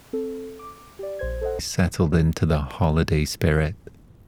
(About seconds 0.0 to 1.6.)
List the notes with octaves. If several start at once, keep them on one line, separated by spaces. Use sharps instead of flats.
C4 A4
D6
G4 D5
A#1 C5 G#6
A4 C5 D#5 F#5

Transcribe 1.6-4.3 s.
settled into the holiday spirit,